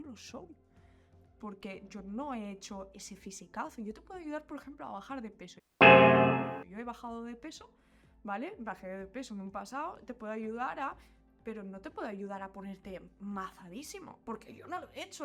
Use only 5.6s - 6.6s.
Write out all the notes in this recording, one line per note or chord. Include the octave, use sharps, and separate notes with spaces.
F#2 C3 A3 G#4 C5 G#5